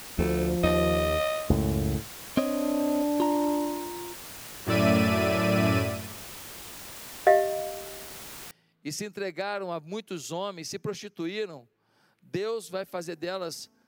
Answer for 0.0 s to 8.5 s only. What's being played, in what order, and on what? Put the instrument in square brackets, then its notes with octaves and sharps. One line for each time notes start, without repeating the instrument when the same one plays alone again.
[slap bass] D2 [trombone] F3 [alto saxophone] A3
[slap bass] D#2 [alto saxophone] D#5
[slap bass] C#2 F#2 [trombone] A2
[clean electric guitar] C4 C#5 D#5 [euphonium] D4
[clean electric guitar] F4 A#5
[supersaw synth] F#2 A2 D5 E5 D#7
[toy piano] G4 D#5 F5